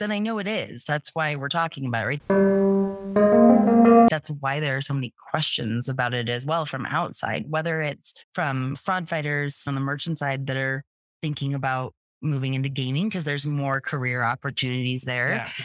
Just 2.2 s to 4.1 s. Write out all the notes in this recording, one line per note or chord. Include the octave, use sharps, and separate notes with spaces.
G3
G#3
A#3
C4
A#3
A#3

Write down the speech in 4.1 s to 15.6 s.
That's why there are so many questions about it as well from outside, whether it's from fraud fighters on the merchant side that are thinking about moving into gaming because there's more career opportunities there yeah.